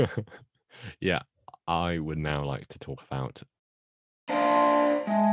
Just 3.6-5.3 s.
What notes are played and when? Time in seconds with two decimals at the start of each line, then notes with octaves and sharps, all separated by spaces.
4.29 D4 C5 F5 A5 C6
5.07 G#3 E5 G#5 A5